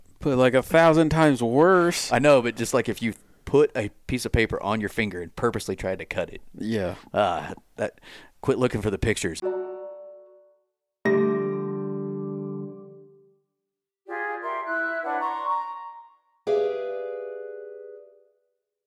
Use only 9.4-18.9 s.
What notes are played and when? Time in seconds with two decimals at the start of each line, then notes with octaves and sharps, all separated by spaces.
9.42 F#4 A4 D5 A#5
11.05 D3 F3 G3 A3 G4 A#6
14.06 F4 G4 G#4 D5
14.42 G4 A#4 E5 C6
14.64 E4 F#6
15.03 D4 B4 C#5 F#5
15.20 A#5 C6 C#6
15.48 A#5
16.47 G4 G#4 B4 D5 E5 F5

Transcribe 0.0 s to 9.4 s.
put like a thousand times worse. I know, but just like if you put a piece of paper on your finger and purposely tried to cut it. yeah. Uh, that quit looking for the pictures.